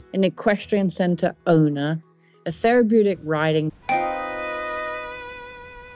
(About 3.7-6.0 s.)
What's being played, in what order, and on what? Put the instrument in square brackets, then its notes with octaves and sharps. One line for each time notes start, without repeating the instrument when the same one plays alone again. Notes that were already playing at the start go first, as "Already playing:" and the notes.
[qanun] C4 D#4 F4 [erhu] B4 [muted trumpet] D#5 [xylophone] G5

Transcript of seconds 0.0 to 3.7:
an equestrian center owner, a therapeutic riding